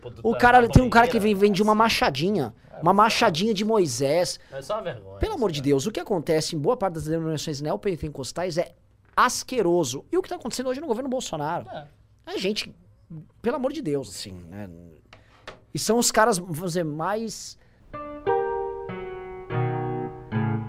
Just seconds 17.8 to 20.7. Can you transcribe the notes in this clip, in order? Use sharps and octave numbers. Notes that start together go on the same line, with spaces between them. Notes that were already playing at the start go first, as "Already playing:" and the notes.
D4
G4 A#4
F#3
B2 D#3 F#3
A2 C#3